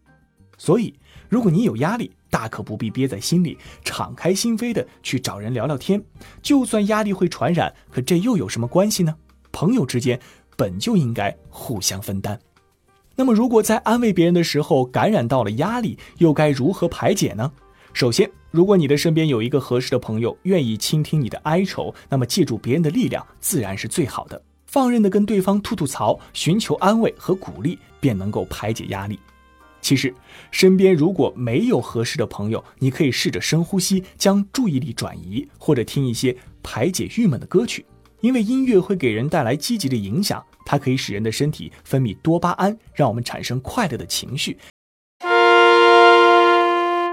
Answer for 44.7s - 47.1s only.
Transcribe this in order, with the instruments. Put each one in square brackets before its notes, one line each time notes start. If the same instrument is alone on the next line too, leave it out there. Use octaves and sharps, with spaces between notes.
[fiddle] F4 [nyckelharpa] A#4 F5